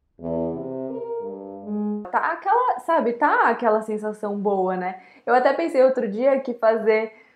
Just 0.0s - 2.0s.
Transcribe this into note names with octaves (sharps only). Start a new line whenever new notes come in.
E2
C3
A#4
G2
G#3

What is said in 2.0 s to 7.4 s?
Tá aquela, sabe, tá aquela sensação boa, né? Eu até pensei outro dia que fazer,